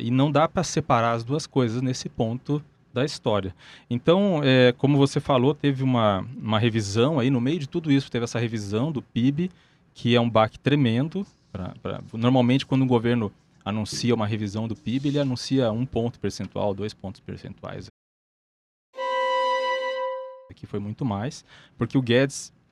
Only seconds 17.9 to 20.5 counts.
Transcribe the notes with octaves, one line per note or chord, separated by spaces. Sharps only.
C5 B5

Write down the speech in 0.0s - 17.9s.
E não dá para separar as duas coisas nesse ponto da história. Então, é, como você falou, teve uma, uma revisão aí, no meio de tudo isso, teve essa revisão do PIB, que é um baque tremendo. Pra, pra, normalmente, quando um governo anuncia uma revisão do PIB, ele anuncia um ponto percentual, dois pontos percentuais.